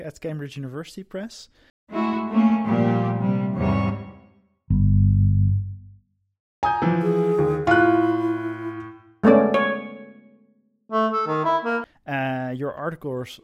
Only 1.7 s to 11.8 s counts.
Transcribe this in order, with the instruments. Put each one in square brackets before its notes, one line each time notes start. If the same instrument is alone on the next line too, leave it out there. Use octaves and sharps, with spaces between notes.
[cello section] G#3 A3 E4 F#4
A3 A#3 C#4
A#2 F3 G3 G4
C3 G3
E2 G#2 C3 G3 C#5
[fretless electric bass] G1
[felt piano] G#5 [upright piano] A#5 D#6 G6
[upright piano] E3 F3
[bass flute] G#4
[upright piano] D#2
[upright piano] A2 [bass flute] E4 [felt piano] F4 F#6
[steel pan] G#3 A3 B3 C#4 D5
C#5
[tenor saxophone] A3
A4
D#3
E4
A#3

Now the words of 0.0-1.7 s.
at Cambridge University Press.